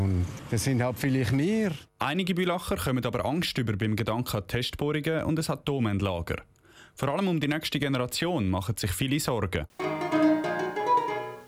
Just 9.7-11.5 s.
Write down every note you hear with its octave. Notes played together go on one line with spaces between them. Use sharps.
F#2 D#3 G#3 F#4
F4
A#2 F3 G#3 D#4
D#4
A#2 F3 G#3 F4
F#4
B2 F#3 G#4
B4
A#4
B2 F#3 G#4